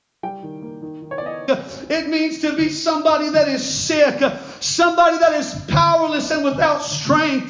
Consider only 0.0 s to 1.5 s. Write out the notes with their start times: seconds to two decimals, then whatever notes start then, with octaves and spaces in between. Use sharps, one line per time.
0.23 G3 G5
0.43 D#3
0.62 A#3
0.82 D#3
1.02 D#3
1.11 C#5
1.18 D5
1.21 B3 D#5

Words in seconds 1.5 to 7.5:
It means to be somebody that is sick, somebody that is powerless and without strength.